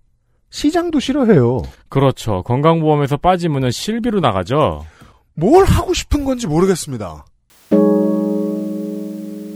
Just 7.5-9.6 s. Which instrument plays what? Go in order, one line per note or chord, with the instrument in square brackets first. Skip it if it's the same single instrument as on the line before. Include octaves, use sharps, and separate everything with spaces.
[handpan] F#3 G#3 D#4 G#4 C#5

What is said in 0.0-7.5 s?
시장도 싫어해요. 그렇죠. 건강보험에서 빠지면은 실비로 나가죠. 뭘 하고 싶은 건지 모르겠습니다.